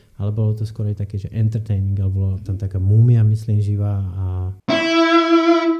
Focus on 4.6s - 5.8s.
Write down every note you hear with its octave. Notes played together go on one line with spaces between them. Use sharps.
E4